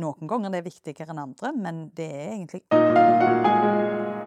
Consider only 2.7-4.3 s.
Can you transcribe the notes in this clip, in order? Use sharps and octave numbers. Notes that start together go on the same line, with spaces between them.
A#2 D#4 D#5
A#2
F4 F5
A#2
F#4 F#5
A#2
G#3 G#4 G#5
G#3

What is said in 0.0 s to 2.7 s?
Noen ganger det er viktigere enn andre, men det er egentlig